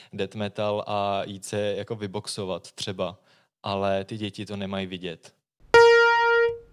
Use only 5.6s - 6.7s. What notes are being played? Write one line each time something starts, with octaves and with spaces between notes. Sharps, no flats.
A#4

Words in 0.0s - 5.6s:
death metal a jít se jako vyboxovat třeba, ale ty děti to nemají vidět.